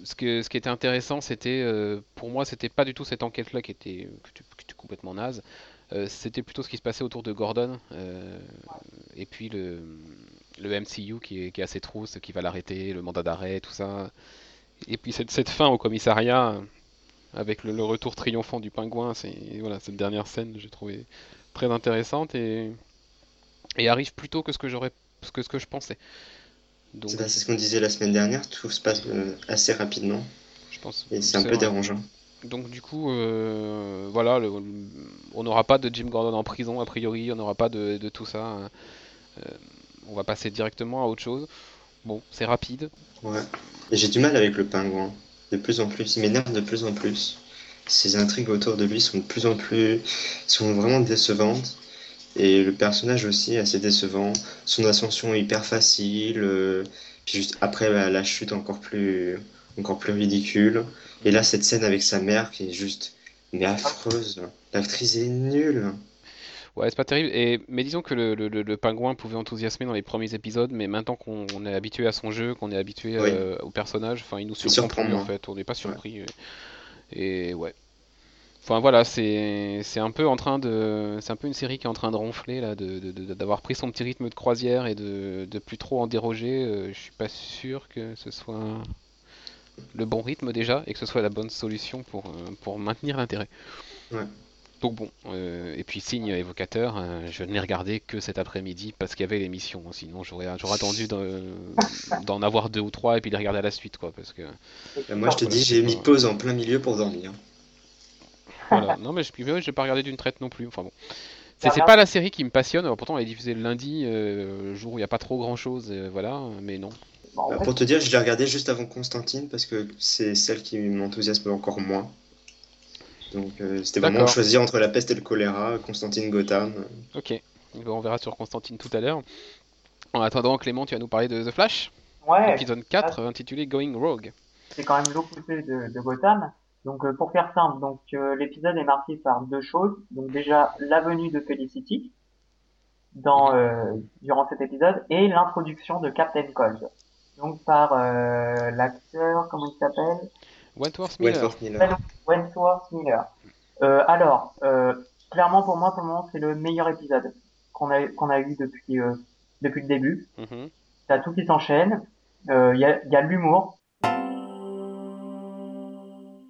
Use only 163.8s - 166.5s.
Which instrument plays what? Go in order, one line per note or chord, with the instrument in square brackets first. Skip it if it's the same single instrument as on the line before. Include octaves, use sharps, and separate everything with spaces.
[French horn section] G3 [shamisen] B3 F4 [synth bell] C4 [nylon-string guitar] A5